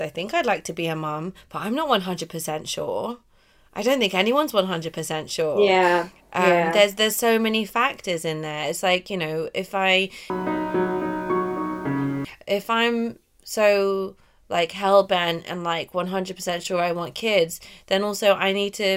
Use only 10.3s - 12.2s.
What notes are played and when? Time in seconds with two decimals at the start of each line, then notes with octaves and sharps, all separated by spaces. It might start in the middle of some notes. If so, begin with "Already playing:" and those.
Already playing: F#3 D#4 B5
10.47 D#4
10.74 F#3
11.01 D#4
11.30 F#3 C#6
11.57 D#4
11.85 C#3